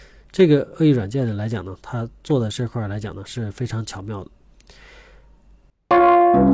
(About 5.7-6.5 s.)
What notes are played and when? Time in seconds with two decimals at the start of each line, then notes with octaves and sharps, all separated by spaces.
5.91 F4 C#5
6.33 C2 C#4 B4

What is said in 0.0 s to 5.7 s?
这个恶意软件的来讲呢，它做的这块来讲呢是非常巧妙的。